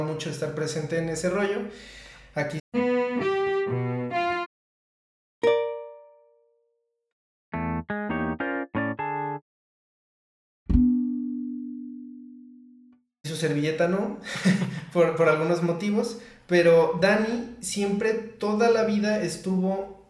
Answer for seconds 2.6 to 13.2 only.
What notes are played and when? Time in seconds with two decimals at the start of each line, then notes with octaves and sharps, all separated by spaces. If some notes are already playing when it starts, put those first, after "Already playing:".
2.76 B3
3.22 G4
3.68 B2
4.13 F4
5.43 A#4 D5
7.54 E2 A3
7.90 G#3
8.09 E2 A#3 D#4 G4 C#5
8.40 C#4 F4 A#4 C5 D5
8.75 A2 C#4 D5
8.99 D3 G#4 A5
10.70 B3 D4